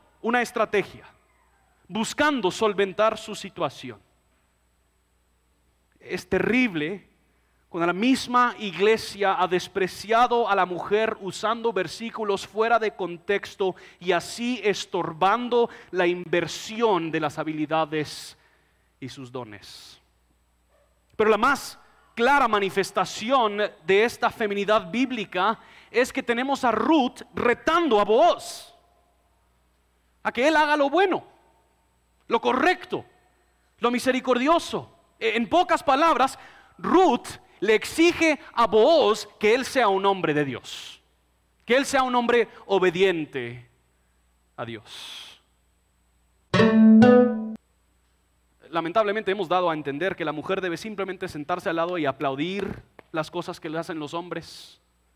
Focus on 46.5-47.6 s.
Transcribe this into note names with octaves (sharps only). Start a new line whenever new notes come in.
F#3
A3
B3